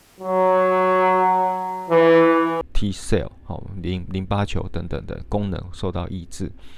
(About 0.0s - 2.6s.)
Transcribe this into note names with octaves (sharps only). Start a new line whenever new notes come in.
F#3
E3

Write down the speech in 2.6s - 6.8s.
T cell 好淋淋巴球等等的功能受到抑制，